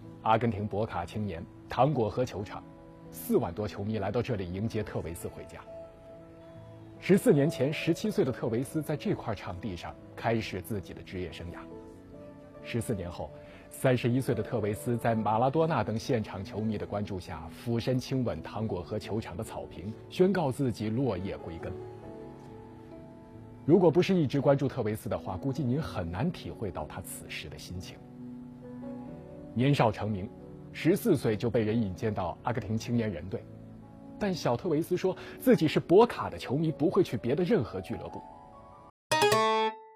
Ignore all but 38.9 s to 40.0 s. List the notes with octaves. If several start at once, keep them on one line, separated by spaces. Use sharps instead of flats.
D#4
G#4
A3